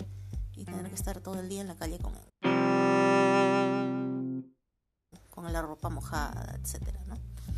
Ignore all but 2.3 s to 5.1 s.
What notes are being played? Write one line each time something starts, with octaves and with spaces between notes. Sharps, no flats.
C3 F3 G3